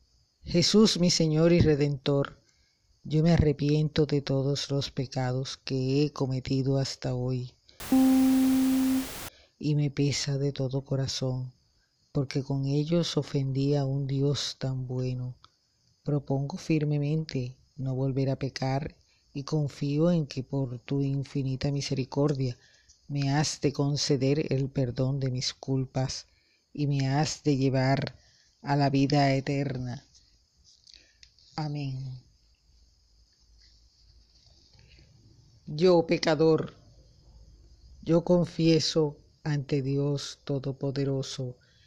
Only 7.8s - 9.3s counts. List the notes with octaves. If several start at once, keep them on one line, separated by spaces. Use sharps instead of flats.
C4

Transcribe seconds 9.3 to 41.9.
y me pesa de todo corazón porque con ellos ofendí a un Dios tan bueno. Propongo firmemente no volver a pecar y confío en que por tu infinita misericordia me has de conceder el perdón de mis culpas y me has de llevar a la vida eterna. Amén. Yo, pecador, yo confieso ante Dios Todopoderoso,